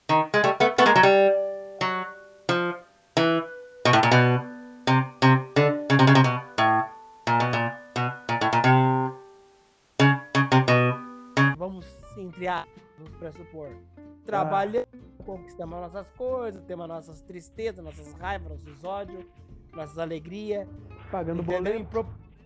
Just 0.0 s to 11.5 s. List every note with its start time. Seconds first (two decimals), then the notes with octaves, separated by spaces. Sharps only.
0.09 D#3
0.34 G#3
0.44 G3 A3
0.60 A3 B3
0.78 A3 B3
0.86 G#3 A#3
0.96 F#3
1.03 G3
1.81 F#3
2.49 F3
3.17 E3
3.85 B2
3.93 A2
4.03 A#2
4.12 B2
4.87 C3
5.22 C3
5.56 D3
5.90 C#3
5.99 C3
6.07 C#3
6.15 C3
6.24 B2
6.58 A2
7.27 A#2
7.40 B2
7.53 A#2
7.96 B2
8.29 A#2
8.41 A2
8.53 A#2
8.64 C3
10.00 C#3
10.35 C#3
10.52 C3
10.68 B2
11.37 C#3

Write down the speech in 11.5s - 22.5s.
Vamos, entre a, vamos pressupor. Trabalhando, ah. conquistamos nossas coisas, temos nossas tristezas, nossas raivas, nossos ódios, nossas alegrias. Pagando boleto. Em, pro...